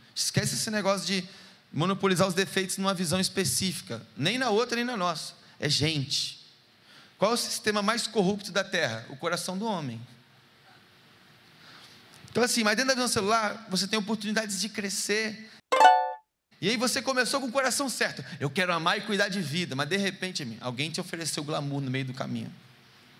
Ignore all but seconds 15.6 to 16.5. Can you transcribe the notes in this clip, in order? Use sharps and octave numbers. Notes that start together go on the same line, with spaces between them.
C5 D5 F#5 A5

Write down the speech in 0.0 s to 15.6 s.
Esquece esse negócio de monopolizar os defeitos numa visão específica. Nem na outra, nem na nossa. É gente. Qual é o sistema mais corrupto da terra? O coração do homem. Então, assim, mas dentro da visão celular, você tem oportunidades de crescer.